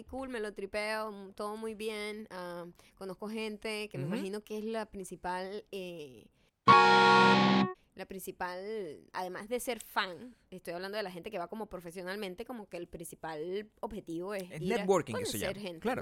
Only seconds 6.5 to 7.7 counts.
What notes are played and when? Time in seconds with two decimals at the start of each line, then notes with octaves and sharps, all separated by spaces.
6.68 C2 F#4 A#4 G#5 C#6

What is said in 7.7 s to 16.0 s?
la principal, además de ser fan, estoy hablando de la gente que va como profesionalmente, como que el principal objetivo es, Es ir a networking conocer llama, gente, claro.